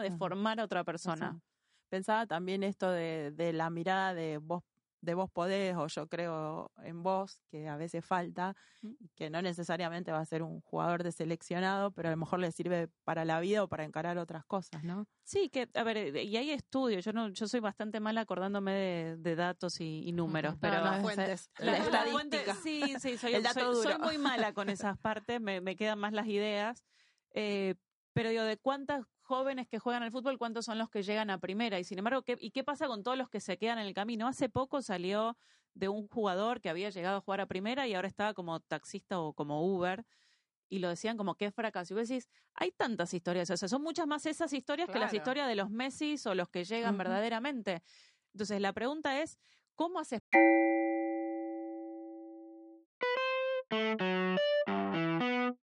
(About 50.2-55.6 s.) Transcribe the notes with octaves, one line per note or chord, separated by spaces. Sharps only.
E4 C#5 G5 B6 C7 D7
B4
C5
A3
F#3
D5
G2
E3
B3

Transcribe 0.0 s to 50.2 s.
de formar a otra persona. Pensaba también esto de, de la mirada de vos, de vos podés, o yo creo en vos, que a veces falta, y que no necesariamente va a ser un jugador de seleccionado, pero a lo mejor le sirve para la vida o para encarar otras cosas, ¿no? Sí, que, a ver, eh, y hay estudios, yo no, yo soy bastante mala acordándome de, de datos y, y números, pero No, no, es- fuentes. la, la estadística. fuente- sí, sí, soy, muy mala con esas partes, me, me quedan más las ideas. Eh, pero digo, de cuántas jóvenes que juegan al fútbol, cuántos son los que llegan a primera. Y sin embargo, ¿qué, ¿y qué pasa con todos los que se quedan en el camino? Hace poco salió de un jugador que había llegado a jugar a primera y ahora estaba como taxista o como Uber. Y lo decían como qué fracaso. Y vos decís, hay tantas historias. O sea, son muchas más esas historias que las historias de los Messi o los que llegan verdaderamente. Entonces, la pregunta es, ¿cómo haces